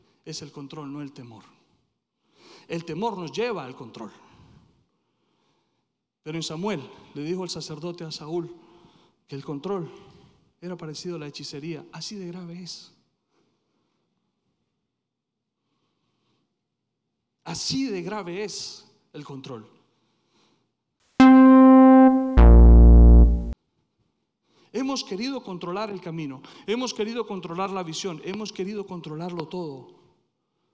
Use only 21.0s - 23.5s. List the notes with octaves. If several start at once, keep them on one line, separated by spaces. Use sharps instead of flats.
C4
A#1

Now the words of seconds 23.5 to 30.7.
Hemos querido controlar el camino, hemos querido controlar la visión, hemos querido controlarlo todo.